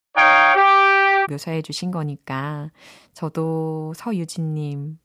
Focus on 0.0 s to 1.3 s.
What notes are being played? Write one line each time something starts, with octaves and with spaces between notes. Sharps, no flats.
D#4 C#5 F5 G5
G4